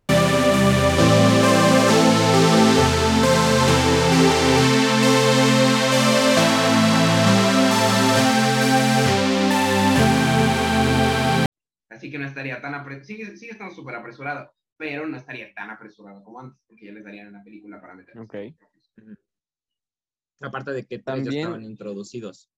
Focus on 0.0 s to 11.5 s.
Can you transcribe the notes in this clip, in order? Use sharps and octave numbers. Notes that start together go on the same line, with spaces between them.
E2 C3 G3 D5
D5
A2 E3 G3 C4
C5
A2 E3 A3 C4 A4
G4
E2 C3 A3 A4
C5
E2 C3 E3 C4 A4
G4
C3 A3 C4 A4
C5
C3 A3 C4
D5
A2 E3 A3 C4 E5
A2 G3 C4
A5
C3 A3 C4 G5
G5
G2 G3 C4
A5
E2 C3 A3 G5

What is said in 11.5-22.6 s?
Así que no estaría tan apresurado. Sigue, sigue estando súper apresurado, pero no estaría tan apresurado como antes, porque ya les darían una película para meter. Ok. Aparte de que También- estaban introducidos.